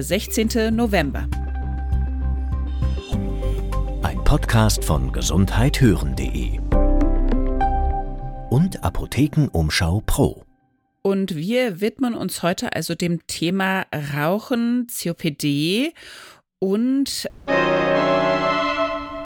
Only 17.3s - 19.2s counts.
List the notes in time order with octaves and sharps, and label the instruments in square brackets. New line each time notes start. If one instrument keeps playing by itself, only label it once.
[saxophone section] D#3 F#3 C#4 [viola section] F4 C5 D#5
[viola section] D4 E5 C6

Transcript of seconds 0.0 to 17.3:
16. November. Ein Podcast von gesundheithören.de und Apothekenumschau Pro. Und wir widmen uns heute also dem Thema Rauchen, COPD und